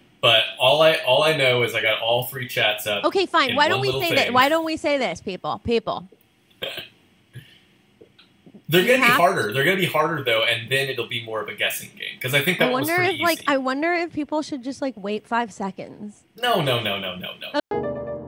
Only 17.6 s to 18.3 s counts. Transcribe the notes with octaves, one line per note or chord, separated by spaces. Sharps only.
F1 D#2 D#3 G#4
D5
D5
D5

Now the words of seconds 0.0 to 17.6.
But all I all I know is I got all three chats up. Okay, fine. Why don't we say that? Why don't we say this, people? People. They're gonna be harder. They're gonna be harder though, and then it'll be more of a guessing game because I think that I wonder if pretty like. I wonder if people should just like wait five seconds. No, no, no, no, no, no.